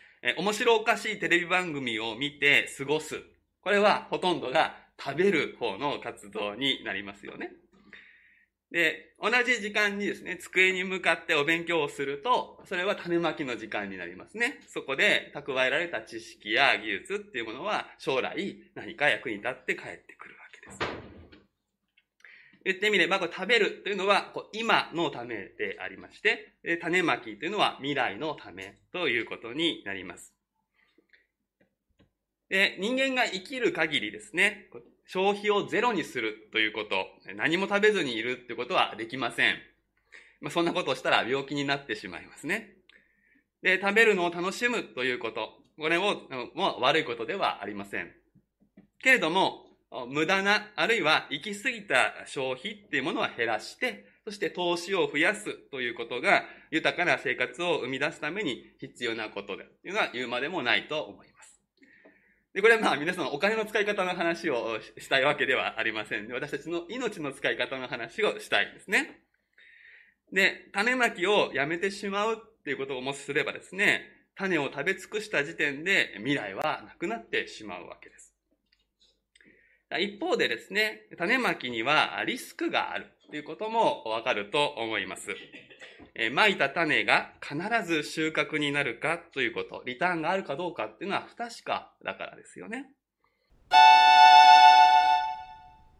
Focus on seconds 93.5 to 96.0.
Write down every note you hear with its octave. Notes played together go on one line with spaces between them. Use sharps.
F#5 A5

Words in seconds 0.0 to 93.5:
え面白おかしいテレビ番組を見て過ごす。これはほとんどが食べる方の活動になりますよね。で、同じ時間にですね、机に向かってお勉強をすると、それは種まきの時間になりますね。そこで蓄えられた知識や技術っていうものは将来何か役に立って帰ってくるわけです。言ってみれば、これ食べるというのは、こう今のためでありまして、種まきというのは未来のためということになります。で、人間が生きる限りですね、消費をゼロにするということ、何も食べずにいるということはできません。まあ、そんなことをしたら病気になってしまいますね。で、食べるのを楽しむということ、これも、も悪いことではありません。けれども、無駄な、あるいは行き過ぎた消費っていうものは減らして、そして投資を増やすということが豊かな生活を生み出すために必要なことだというのは言うまでもないと思います。で、これはまあ皆さんお金の使い方の話をしたいわけではありません。私たちの命の使い方の話をしたいんですね。で、種まきをやめてしまうっていうことをもしすればですね、種を食べ尽くした時点で未来はなくなってしまうわけです。一方でですね、種まきにはリスクがあるということもわかると思います。えまいた種が必ず収穫になるかということ、リターンがあるかどうかっていうのは不確かだからですよね。